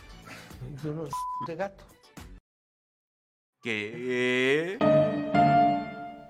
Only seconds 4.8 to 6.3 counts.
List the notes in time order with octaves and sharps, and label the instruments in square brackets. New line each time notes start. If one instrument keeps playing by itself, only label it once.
[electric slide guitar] G2 D3 A3 D4 [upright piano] D#5
[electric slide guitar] G2 D3 A3 D4 [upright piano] F5